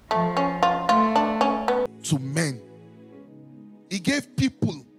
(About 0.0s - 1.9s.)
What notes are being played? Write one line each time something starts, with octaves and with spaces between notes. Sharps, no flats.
F3 A3
C#4
F4
A3 F4
D4
C#4
B3